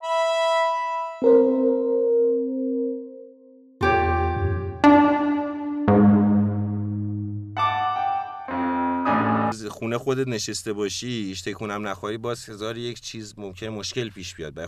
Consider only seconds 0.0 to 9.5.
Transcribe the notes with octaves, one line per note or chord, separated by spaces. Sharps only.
E5 B5
C4 A#4 C5
E2 F4 G4 C#5
F#2
D4
G#2
F#5 A5 D6
G5
F2 C4
A1 A2 E3 C#4 D4 D#6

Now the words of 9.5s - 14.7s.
خونه خودت نشسته باشی تکونم نخوری باز هزار و یک چیز ممکنه مشکل پیش بیاد. برای